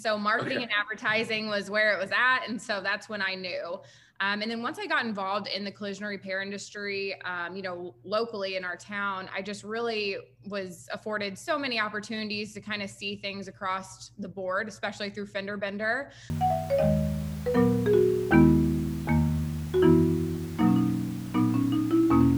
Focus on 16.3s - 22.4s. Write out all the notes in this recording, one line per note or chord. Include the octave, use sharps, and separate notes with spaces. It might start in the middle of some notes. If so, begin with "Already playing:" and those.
Already playing: F#2 D#3 A#3
F#5
E5
C#5
D#2 D#3 G#3 D#5
B4
A#2 F#3 B3 A#4
G#4
F#4
D#2 D#3 G#3 B3 E4
E2 D#3 A#3
F#4
F#2 E3 B3 E4
B2 F#3 A#3 D#4
C#4
D#4
A#2 F#3 B3 D#4
C#4
D#4
E4
E2 B2 A#3 C#4
C#4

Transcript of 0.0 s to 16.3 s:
So marketing okay. and advertising was where it was at, and so that's when I knew. Um, and then once I got involved in the collision repair industry, um, you know, locally in our town, I just really was afforded so many opportunities to kind of see things across the board, especially through Fender Bender.